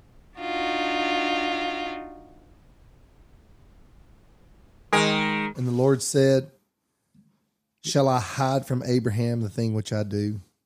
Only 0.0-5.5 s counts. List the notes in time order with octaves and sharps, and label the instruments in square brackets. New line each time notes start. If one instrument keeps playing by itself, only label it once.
[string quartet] D4 D#4 F4 F#4
[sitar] D#3 A#4 [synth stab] G#3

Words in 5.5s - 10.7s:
And the Lord said, Shall I hide from Abraham the thing which I do?